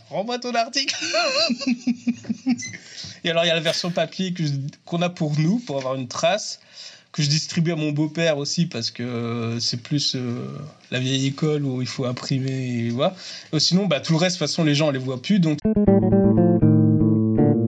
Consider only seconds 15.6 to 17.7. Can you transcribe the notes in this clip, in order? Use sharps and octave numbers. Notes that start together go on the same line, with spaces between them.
A3
G#3
A2 G3
F#3
G3
A2
F3
A2 D#3
A2
A#2 D3